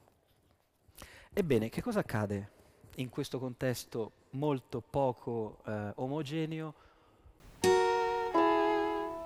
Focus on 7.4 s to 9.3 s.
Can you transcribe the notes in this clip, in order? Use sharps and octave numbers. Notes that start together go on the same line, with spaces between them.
F#4 A#4
E4 G#4 A5